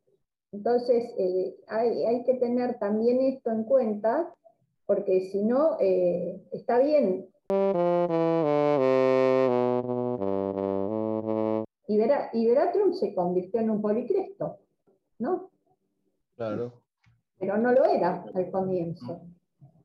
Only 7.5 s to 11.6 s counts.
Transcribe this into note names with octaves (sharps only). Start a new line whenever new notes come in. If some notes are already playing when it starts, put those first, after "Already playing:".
Already playing: G3
F3
E3
D3
C3
B2
B2
G2
G2
A2
A2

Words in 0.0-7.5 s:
Entonces, eh, hay, que tener también esto en cuenta, porque si no, eh, está bien,